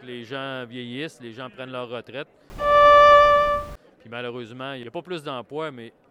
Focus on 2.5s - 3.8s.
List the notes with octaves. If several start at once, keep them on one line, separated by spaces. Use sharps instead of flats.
D5